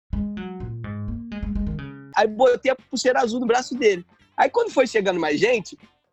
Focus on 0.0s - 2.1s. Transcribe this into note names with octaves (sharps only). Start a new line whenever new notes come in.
G#3
F#3
A#2
G#2
A#3
G#3
G#3
G#3
D#3
C#3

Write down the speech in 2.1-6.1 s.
Aí botei a pulseira azul no braço dele. Aí quando foi chegando mais gente,